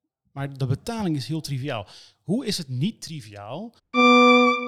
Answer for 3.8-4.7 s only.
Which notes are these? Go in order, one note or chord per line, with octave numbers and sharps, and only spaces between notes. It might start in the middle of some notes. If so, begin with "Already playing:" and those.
B3 D6